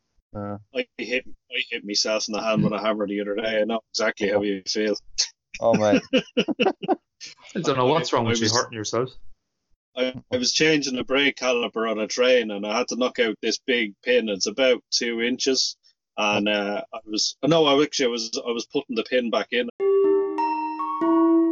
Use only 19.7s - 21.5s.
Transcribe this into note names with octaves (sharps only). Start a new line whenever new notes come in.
G4
D#4
A#5
C#6
E4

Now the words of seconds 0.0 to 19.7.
Uh, I hit I hit myself in the hand with a hammer the other day. I know exactly how you feel. oh mate, I don't know what's wrong with you hurting yourself. I, I was changing the brake caliper on a train and I had to knock out this big pin. It's about two inches. And uh, I was no, I actually was I was putting the pin back in